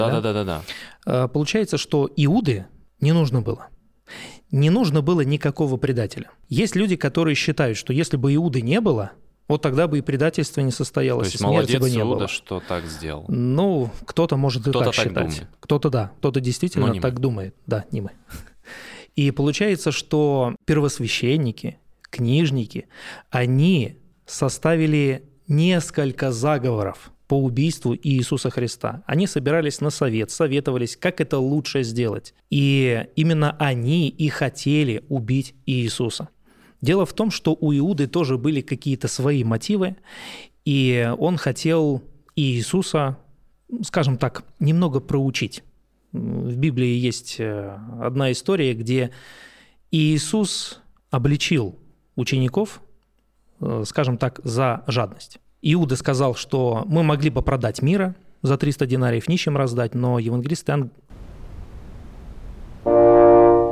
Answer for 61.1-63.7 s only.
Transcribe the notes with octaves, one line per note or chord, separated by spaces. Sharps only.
A#2 D4